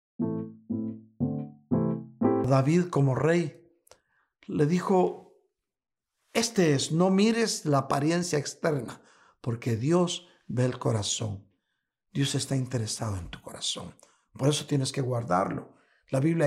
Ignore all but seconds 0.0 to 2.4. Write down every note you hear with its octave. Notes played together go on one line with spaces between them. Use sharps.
A2 E3 A3 C4 E4
A2 A3 C4 E4
D3 A3 C4
C3 E3 A3 C4 E4
A2 A3 C4 E4 G4